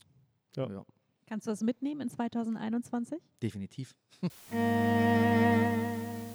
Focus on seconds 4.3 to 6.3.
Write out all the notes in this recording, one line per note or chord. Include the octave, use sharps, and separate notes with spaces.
G#2 A#3